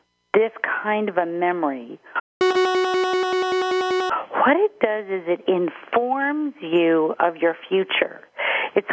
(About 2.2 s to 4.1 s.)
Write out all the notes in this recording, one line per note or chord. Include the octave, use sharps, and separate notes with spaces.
F#4
F#4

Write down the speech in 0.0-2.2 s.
this kind of a memory,